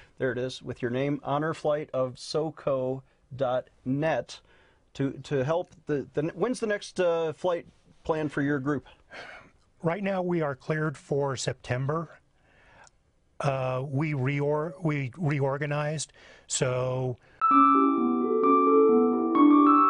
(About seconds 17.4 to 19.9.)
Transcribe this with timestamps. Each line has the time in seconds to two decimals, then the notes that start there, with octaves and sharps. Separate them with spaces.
17.41 E6
17.51 C#4 D6
17.75 E4 G4
17.98 B3
18.21 F#4 A4
18.43 C#4 D6
18.66 E4 A4
18.89 B3
19.12 E4 G4
19.35 D4 C#6
19.51 D6
19.58 G4
19.67 E6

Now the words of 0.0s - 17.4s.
There it is with your name, honorflight of soco.net to, to help. The, the, when's the next uh, flight plan for your group? Right now, we are cleared for September. Uh, we reor- we reorganized, so